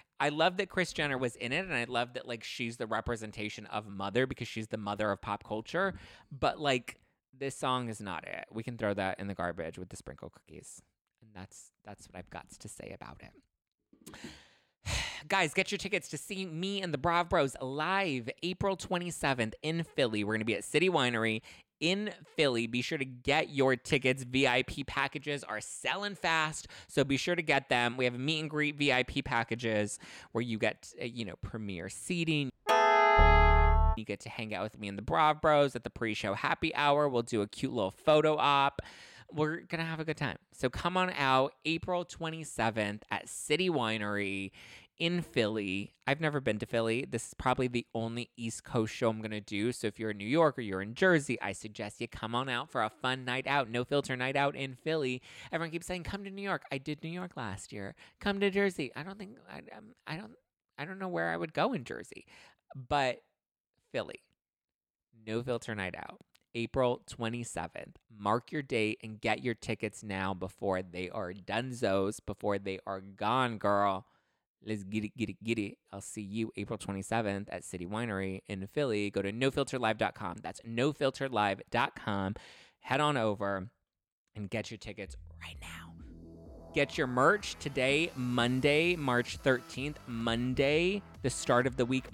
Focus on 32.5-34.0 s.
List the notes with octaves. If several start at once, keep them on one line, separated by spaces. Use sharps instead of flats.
A3 B3 G#4
D1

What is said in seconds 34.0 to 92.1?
You get to hang out with me and the Brav Bros at the pre-show happy hour. We'll do a cute little photo op we're gonna have a good time. So come on out April 27th at City Winery in Philly. I've never been to Philly. This is probably the only East Coast show I'm gonna do. So if you're in New York or you're in Jersey, I suggest you come on out for a fun night out, no filter night out in Philly. Everyone keeps saying, "Come to New York." I did New York last year. Come to Jersey. I don't think I, um, I don't I don't know where I would go in Jersey, but Philly, no filter night out. April 27th. Mark your date and get your tickets now before they are dunzos, before they are gone, girl. Let's get it, get it, get it. I'll see you April 27th at City Winery in Philly. Go to nofilterlive.com. That's nofilterlive.com. Head on over and get your tickets right now. Get your merch today, Monday, March 13th. Monday, the start of the week,